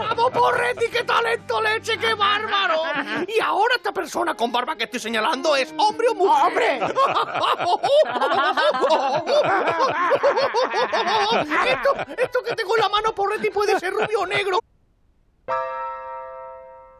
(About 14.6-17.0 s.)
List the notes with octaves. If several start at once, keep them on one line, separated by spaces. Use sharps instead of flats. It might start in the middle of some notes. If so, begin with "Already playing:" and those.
C5 E5 A#5 D6 E6 G#6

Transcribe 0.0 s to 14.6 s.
¡Bravo, Porretti! ¡Qué talento leche! ¡Qué bárbaro! Y ahora esta persona con barba que estoy señalando es hombre o mujer. ¡Hombre! esto, esto que tengo en la mano, Porretti, puede ser rubio o negro.